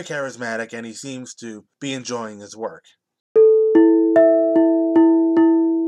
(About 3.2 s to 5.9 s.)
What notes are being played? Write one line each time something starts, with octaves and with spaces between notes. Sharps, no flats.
A4
E4
E5
E4
E4
E4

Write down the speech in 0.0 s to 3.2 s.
charismatic, and he seems to be enjoying his work.